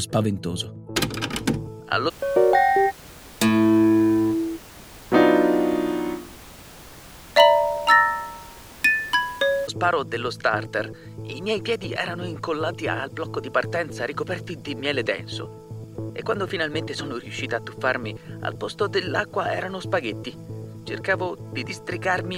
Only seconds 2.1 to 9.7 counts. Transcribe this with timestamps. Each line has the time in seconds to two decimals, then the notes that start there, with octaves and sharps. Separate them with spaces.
2.22 C#5
2.36 F#4 A#4 D5
2.53 F#5 G5 A#6
2.76 G4
3.41 A2
5.12 F#3 B3 D4 D#4 F4
7.36 D5 E5 A#5 B5 F#7
7.87 A#5 E6 A6 A#6
8.84 A6 D#7
9.13 B5 G#6
9.41 C#5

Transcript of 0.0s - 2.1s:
spaventoso. Allo